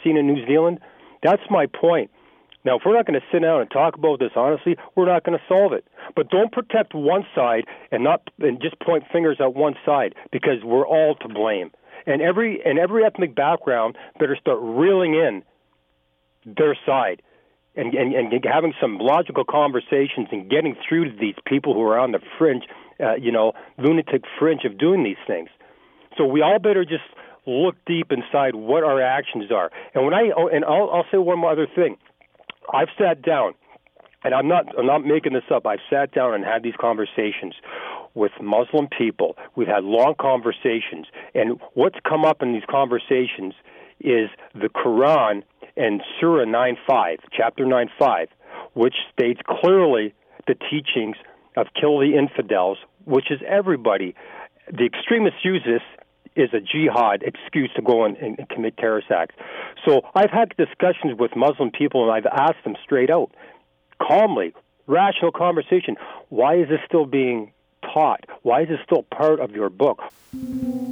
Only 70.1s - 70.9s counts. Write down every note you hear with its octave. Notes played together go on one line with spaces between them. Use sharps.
C4
B3
C4
B3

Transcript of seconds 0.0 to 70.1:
seen in New Zealand. That's my point. Now, if we're not going to sit down and talk about this honestly, we're not going to solve it. But don't protect one side and not and just point fingers at one side because we're all to blame. And every and every ethnic background better start reeling in their side and, and, and having some logical conversations and getting through to these people who are on the fringe, uh, you know, lunatic fringe of doing these things. So we all better just look deep inside what our actions are. And when I oh, and I'll, I'll say one more other thing. I've sat down, and I'm not I'm not making this up. I've sat down and had these conversations with Muslim people. We've had long conversations, and what's come up in these conversations is the Quran and Surah 9.5, chapter 9.5, which states clearly the teachings of kill the infidels, which is everybody. The extremists use this is a jihad excuse to go and commit terrorist acts. So I've had discussions with Muslim people, and I've asked them straight out, calmly, rational conversation. Why is this still being taught? Why is this still part of your book?